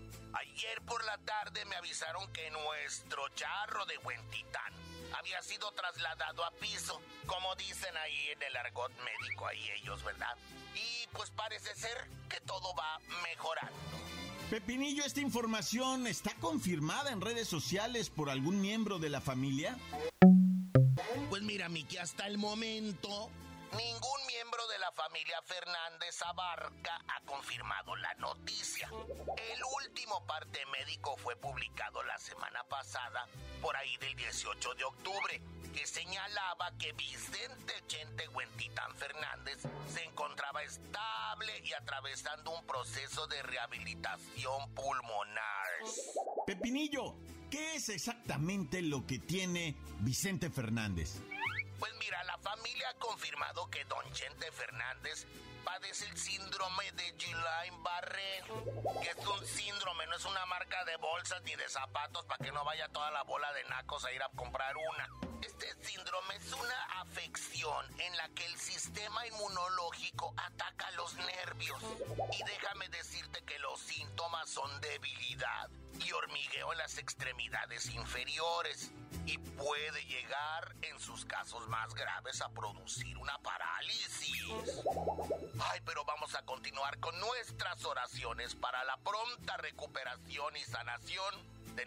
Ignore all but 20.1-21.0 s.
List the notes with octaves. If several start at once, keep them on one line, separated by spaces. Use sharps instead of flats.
F#3
C3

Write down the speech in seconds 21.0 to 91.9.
Pues mira, Miki, hasta el momento Ningún miembro de la familia Fernández Abarca ha confirmado la noticia. El último parte médico fue publicado la semana pasada, por ahí del 18 de octubre, que señalaba que Vicente Chente Huentitán Fernández se encontraba estable y atravesando un proceso de rehabilitación pulmonar. Pepinillo, ¿qué es exactamente lo que tiene Vicente Fernández? Pues mira, la familia ha confirmado que Don Chente Fernández padece el síndrome de Guillain-Barré, que es un síndrome, no es una marca de bolsas ni de zapatos para que no vaya toda la bola de nacos a ir a comprar una. Este síndrome es una afección en la que el sistema inmunológico ataca los nervios. Y déjame decirte que los síntomas son debilidad y hormigueo en las extremidades inferiores y puede llegar en sus casos más graves a producir una parálisis. Ay, pero vamos a continuar con nuestras oraciones para la pronta recuperación y sanación de